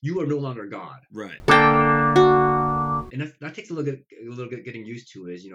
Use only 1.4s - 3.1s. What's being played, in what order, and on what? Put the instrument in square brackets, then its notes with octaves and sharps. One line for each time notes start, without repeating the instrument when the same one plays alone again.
[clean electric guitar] D3 A#3 D4 [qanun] A4 G5
[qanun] F#4